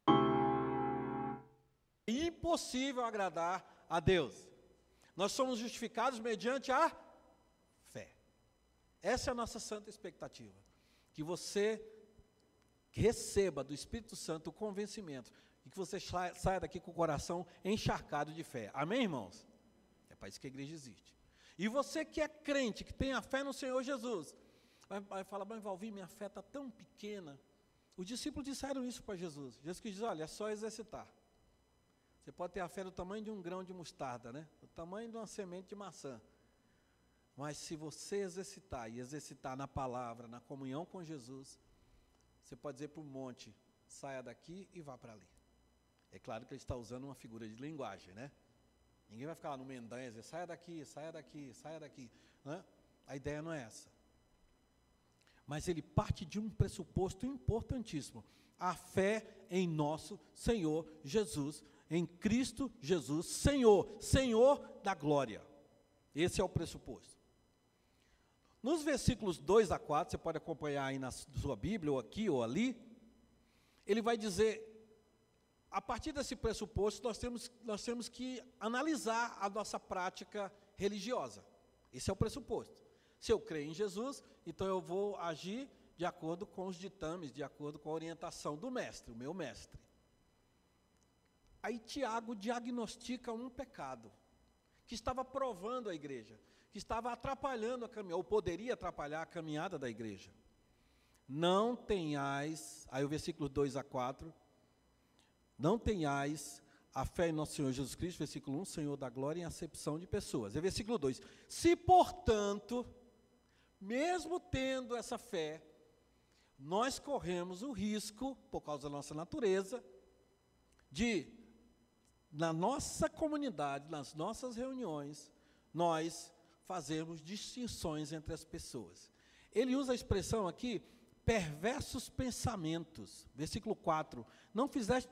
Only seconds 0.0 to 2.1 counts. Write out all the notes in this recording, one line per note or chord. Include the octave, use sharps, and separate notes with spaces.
D2 C3 E4 C6 C#6 G7